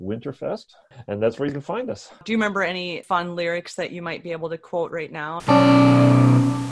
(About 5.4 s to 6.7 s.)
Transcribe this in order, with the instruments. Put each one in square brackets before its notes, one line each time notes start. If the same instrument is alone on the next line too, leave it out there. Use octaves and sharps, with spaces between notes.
[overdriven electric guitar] B1 D5 [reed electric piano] C#4 A5